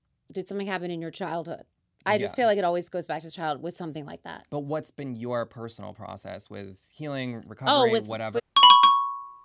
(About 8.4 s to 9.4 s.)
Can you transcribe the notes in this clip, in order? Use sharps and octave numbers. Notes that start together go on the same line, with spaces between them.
C#6
B5
C#6
C#6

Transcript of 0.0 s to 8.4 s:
did something happen in your childhood? I just Yeah. feel like it always goes back to the child with something like that. But what's been your personal process with healing, recovery, Oh, with- whatever?